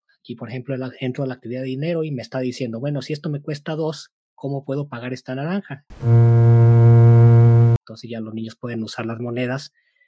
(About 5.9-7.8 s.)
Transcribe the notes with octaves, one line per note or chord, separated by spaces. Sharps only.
A#2